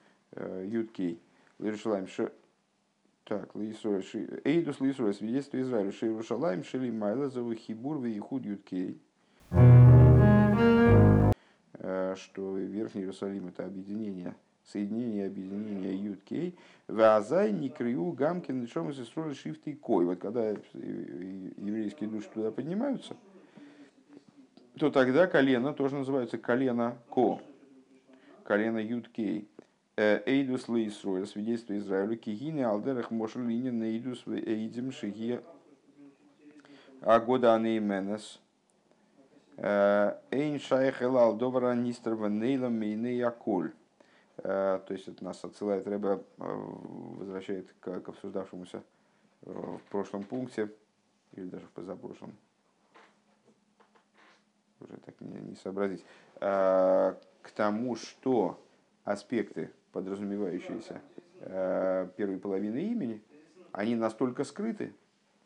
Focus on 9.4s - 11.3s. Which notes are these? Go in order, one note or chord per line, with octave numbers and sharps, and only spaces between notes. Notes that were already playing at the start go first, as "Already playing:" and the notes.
F2 B2
D#2
G#3
A#3
G#1